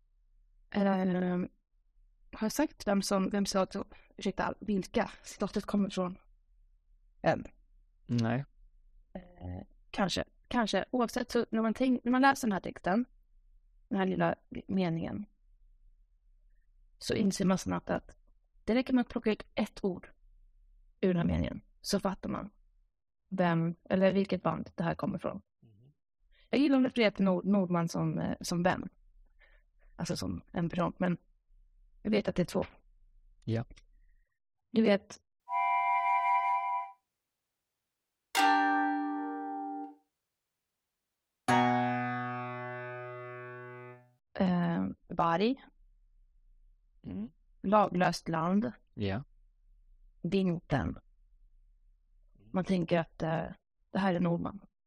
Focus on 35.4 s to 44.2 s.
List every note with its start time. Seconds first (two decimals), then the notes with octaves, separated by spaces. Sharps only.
35.48 F5 G5 B5
38.35 D4 G4 A#4
41.48 B2 F#5 G#5 A#5